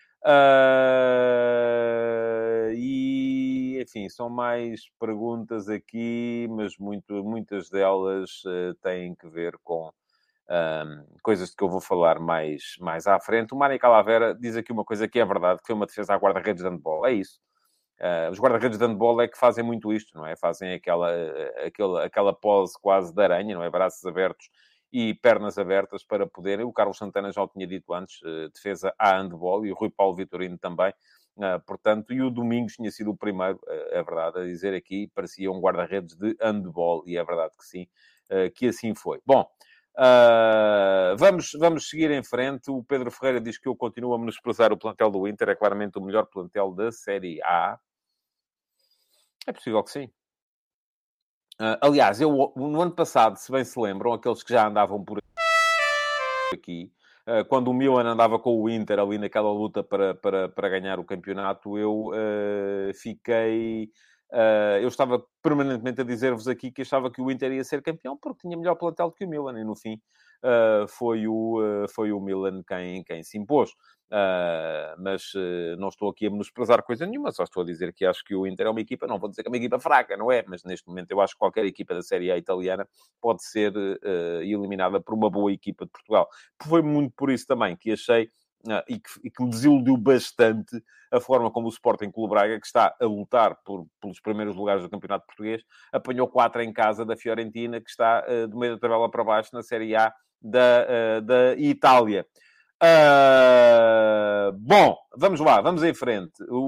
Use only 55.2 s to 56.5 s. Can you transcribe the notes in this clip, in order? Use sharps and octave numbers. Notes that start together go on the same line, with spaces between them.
E5
D5
C5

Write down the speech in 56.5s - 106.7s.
aqui, uh, quando o Milan andava com o Inter ali naquela luta para, para, para ganhar o campeonato, eu uh, fiquei. eu estava permanentemente a dizer-vos aqui que achava que o Inter ia ser campeão porque tinha melhor plantel do que o Milan, e no fim foi, o, foi o Milan quem, quem se impôs. Uh, mas uh, não estou aqui a menosprezar coisa nenhuma, só estou a dizer que acho que o Inter é uma equipa, não vou dizer que é uma equipa fraca, não é? Mas neste momento eu acho que qualquer equipa da Série A italiana pode ser uh, eliminada por uma boa equipa de Portugal. Foi muito por isso também que achei e que, e, que, me desiludiu bastante a forma como o Sporting Clube Braga, que está a lutar por, pelos primeiros lugares do Campeonato Português, apanhou quatro em casa da Fiorentina, que está do meio da tabela para baixo na Série A da, da Itália. Uh, bom, vamos lá, vamos em frente.